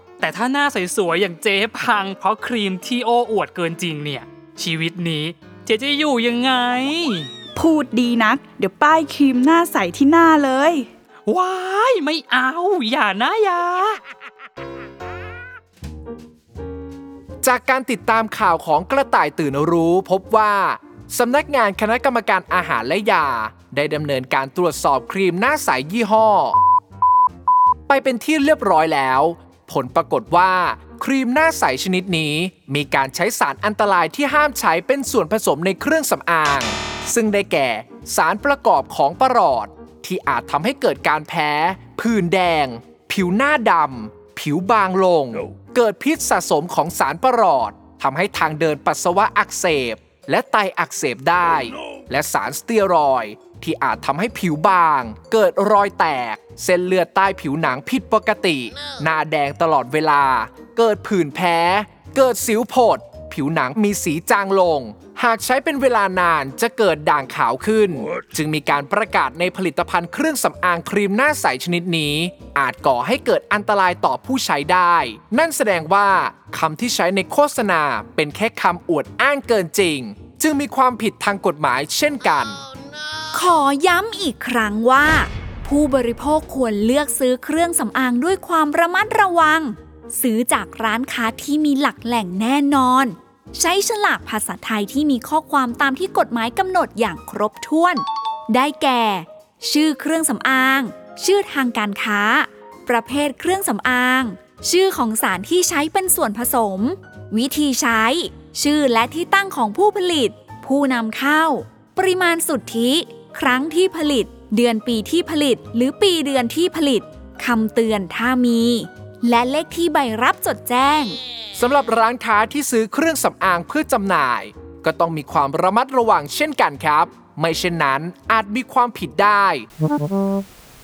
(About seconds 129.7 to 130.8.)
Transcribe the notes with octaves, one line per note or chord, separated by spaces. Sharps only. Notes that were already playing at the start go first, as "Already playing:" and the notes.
D#3
D4
D3
G3